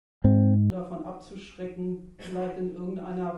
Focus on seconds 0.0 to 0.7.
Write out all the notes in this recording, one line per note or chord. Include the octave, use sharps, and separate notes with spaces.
G#2 C4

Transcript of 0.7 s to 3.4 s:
davon abzuschrecken, vielleicht in irgendeiner